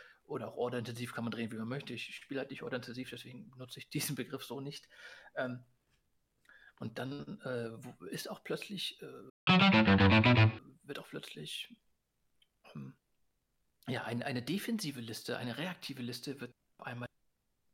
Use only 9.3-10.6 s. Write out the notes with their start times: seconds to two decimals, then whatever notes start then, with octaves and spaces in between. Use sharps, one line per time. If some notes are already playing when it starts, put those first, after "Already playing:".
9.49 F#3
9.61 G3
9.73 A2
9.87 G2
10.00 G2
10.11 A2
10.25 B2
10.37 A2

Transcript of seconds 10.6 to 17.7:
wird auch plötzlich ähm, ja, ein, eine defensive Liste, eine reaktive Liste wird einmal